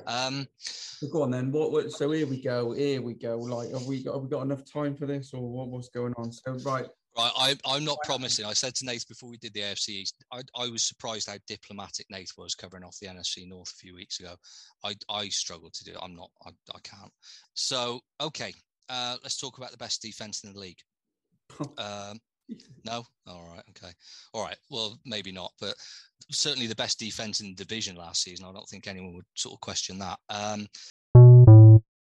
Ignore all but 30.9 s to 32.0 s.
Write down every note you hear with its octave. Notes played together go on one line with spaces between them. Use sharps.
B2
A2